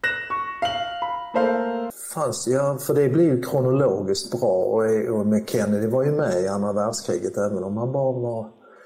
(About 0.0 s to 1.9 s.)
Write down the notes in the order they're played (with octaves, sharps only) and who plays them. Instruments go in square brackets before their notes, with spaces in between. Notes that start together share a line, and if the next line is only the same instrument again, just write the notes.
[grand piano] F#6 A#6 E7
C#6
F5 F#7
B5
A3 A#3 A4 C5 F5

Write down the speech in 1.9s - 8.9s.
fanns ja, för det blir ju kronologiskt bra och, och med Kennedy var ju med i andra världskriget även om han bara var